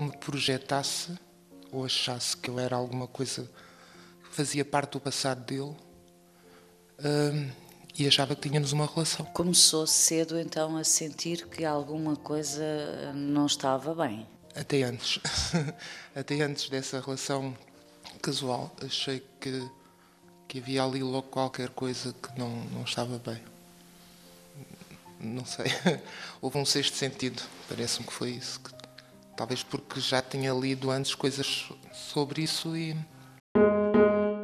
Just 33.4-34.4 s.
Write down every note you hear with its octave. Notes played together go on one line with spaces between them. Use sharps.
G#3
G#3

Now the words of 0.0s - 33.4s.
me projetasse ou achasse que eu era alguma coisa que fazia parte do passado dele e achava que tínhamos uma relação. Começou cedo então a sentir que alguma coisa não estava bem? Até antes. Até antes dessa relação casual, achei que, que havia ali logo qualquer coisa que não, não estava bem. Não sei. Houve um sexto sentido, parece-me que foi isso. Talvez porque já tinha lido antes coisas sobre isso e